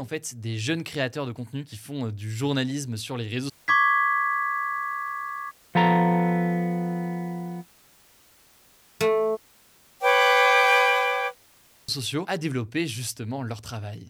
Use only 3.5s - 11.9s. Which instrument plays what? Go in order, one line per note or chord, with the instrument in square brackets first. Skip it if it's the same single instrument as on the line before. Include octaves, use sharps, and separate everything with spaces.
[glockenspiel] C#6 D6 G#6 B6
[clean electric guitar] F3 B3 A4 A#5
[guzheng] A3
[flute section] B4 C#5 G5 D6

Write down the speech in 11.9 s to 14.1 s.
sociaux à développer justement leur travail.